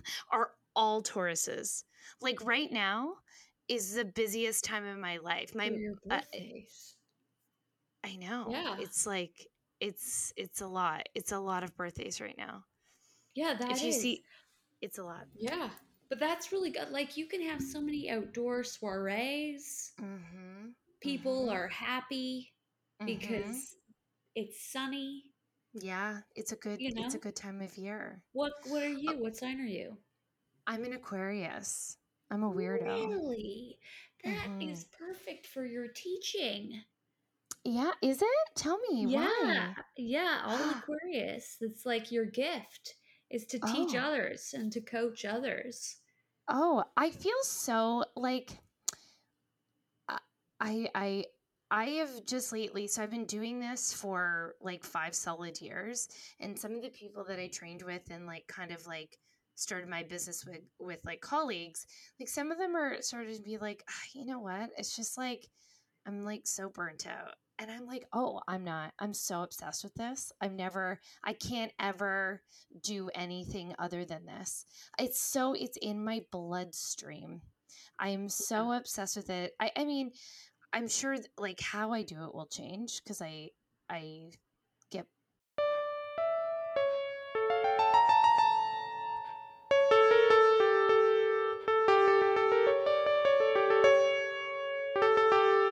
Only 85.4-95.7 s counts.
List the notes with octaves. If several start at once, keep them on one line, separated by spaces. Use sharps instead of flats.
D5
E5
C#5
A4
F5
G5
A5
A#5
A5
A#5
A5
C#5
A4
A#4
A4
G4
A4
A4
G4
A4
G4
A4
A#4
C#5
D5
D5
C#5
A4
G4
A4
C#5
G4
A4
A4
G4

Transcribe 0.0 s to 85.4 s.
are all Tauruses. Like right now is the busiest time of my life. My uh. I know. Yeah. It's like it's it's a lot. It's a lot of birthdays right now. yeah, that if you is. see it's a lot. yeah, but that's really good. Like you can have so many outdoor soirees. Mm-hmm. People Mhm. are happy because it's sunny. yeah, it's a good You it's a good time of year. What What are you? What sign are you? I'm an Aquarius. I'm a weirdo. Really? That is Mhm. perfect for your teaching. Yeah, is it? Tell me. Yeah. Why? Yeah, all Aquarius. It's like your gift is to teach Oh. others and to coach others. Oh, I feel so like I I I I have just lately so I've been doing this for like 5 solid years and some of the people that I trained with and like kind of like started my business with with like colleagues like some of them are started to be like ah, you know what it's just like I'm like so burnt out and I'm like oh I'm not. I'm so obsessed with this. I've never I can't ever do anything other than this. It's so it's in my bloodstream. I am so obsessed with it. I i mean i'm sure like how i do it will change because i i get